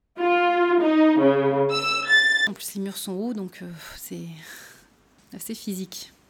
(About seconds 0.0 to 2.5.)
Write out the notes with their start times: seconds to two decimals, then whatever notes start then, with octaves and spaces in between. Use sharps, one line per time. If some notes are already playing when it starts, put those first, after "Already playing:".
0.18 F4
0.81 D#4
1.19 C#3
1.71 E6
2.08 A6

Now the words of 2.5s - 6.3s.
En plus, les murs sont hauts, donc euh, c'est assez physique.